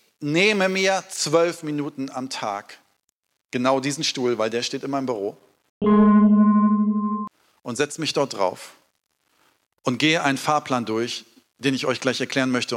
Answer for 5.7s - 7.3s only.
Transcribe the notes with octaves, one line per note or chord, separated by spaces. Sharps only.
G#3 A3 C6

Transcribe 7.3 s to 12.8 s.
und setze mich dort drauf und gehe einen Fahrplan durch, den ich euch gleich erklären möchte.